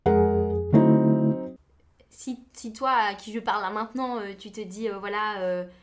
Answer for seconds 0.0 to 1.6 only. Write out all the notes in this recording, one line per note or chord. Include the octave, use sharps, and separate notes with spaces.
F2 G#3 G#4 A#4 F#5
D3 F#3 A3 C4 D#4 E4